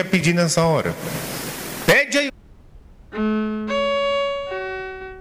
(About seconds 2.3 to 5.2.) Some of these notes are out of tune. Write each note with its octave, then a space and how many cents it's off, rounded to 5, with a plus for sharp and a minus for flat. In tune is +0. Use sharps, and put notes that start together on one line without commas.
A3 -40
C#5 +20
F#4 +35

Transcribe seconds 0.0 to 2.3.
pedir nessa hora? Pede aí